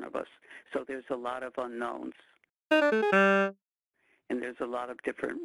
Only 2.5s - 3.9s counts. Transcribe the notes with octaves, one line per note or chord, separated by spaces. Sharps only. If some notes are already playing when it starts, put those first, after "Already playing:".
D#4
D4
A3
G#4
G3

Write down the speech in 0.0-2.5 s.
of us. So there's a lot of unknowns,